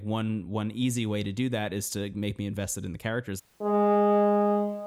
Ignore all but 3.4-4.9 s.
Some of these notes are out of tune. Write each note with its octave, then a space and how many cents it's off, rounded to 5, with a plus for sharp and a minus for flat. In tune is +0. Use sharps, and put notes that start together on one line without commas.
G#3 -15